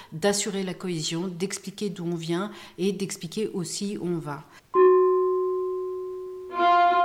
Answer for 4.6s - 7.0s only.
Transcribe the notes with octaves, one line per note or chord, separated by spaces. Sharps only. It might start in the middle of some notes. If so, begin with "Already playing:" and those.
F#4 C6
F4